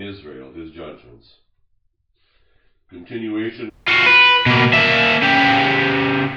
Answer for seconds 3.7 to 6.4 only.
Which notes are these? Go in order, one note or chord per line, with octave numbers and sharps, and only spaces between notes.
F4 F#4
B4
B2 A#3
A#3 E5
C#3 G4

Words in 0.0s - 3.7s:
Israel his judgments. Continuation